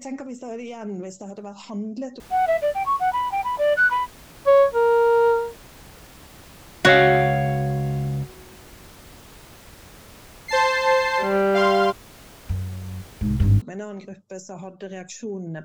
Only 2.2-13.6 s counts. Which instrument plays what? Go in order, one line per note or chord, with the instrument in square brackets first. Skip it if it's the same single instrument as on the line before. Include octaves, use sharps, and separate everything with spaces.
[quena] F#5
E5
D5
G5
C#6
F#5
B5
G5
B5
D5
F#6
B5
[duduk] C#5
A#4
[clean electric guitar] C#2 C#5 F5 [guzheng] F#4
[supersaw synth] C5 A5 C7
[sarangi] G3
[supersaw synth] F5 C6
[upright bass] F#2
C2 G#2
G#1 G2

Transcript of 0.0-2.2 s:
tenker hvis det, igjen, hvis det hadde vært handlet